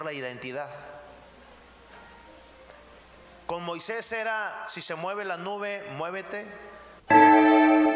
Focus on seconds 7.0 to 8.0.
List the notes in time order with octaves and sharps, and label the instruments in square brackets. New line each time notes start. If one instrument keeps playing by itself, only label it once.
[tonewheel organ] D#4 C#5 E5 [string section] A4 G5 [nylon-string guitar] A5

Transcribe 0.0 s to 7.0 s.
la identidad. Con Moisés era, si se mueve la nube, muévete.